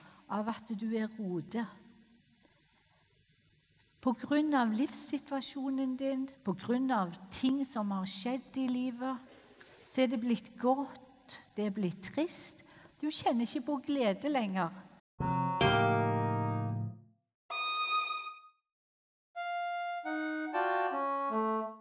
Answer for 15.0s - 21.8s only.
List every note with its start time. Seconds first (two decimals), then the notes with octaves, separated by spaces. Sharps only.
15.20 C3 F3 F#3
15.61 A2 C#3 F3 A#3 D#4 G4
17.51 D#6
19.36 F5
20.05 D#4 F#5
20.54 F4 F#4 D5 G5 A5
20.92 C#4
21.30 A3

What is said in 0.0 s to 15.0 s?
av at du er rode Pga. livssituasjonen din, pga. ting som har skjedd i livet, så er det blitt godt, det er blitt trist. Du kjenner ikke på glede lenger.